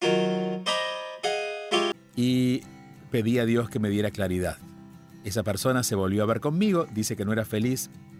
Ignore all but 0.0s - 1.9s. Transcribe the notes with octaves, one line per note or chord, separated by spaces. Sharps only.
D#3 F#3 F4
C5 D5 D#5 G#5 A#5 B5
G#4 D#5 F5 F#5
G#3 E4 F4 G4 C#5 F5